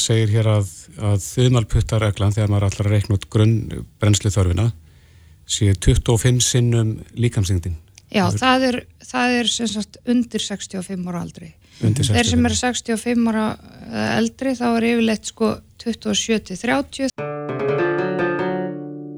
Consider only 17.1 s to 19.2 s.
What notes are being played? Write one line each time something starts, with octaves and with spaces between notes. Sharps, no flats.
D3
C3
C#3
D3
F3
F#3
F3
F#3